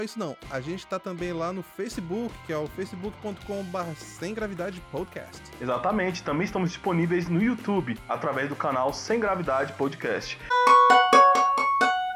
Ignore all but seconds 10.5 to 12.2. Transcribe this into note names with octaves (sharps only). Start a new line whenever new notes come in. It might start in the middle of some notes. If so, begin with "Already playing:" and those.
Already playing: B4
C#6
F#5
C#5
C#5
C#6
F#5